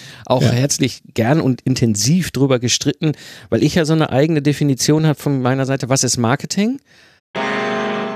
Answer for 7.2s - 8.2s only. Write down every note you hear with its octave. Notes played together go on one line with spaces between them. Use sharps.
C3 F#3 G#3 A#3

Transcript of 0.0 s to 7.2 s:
auch ja. herzlich gern und intensiv drüber gestritten, weil ich ja so eine eigene Definition habe von meiner Seite, was ist Marketing,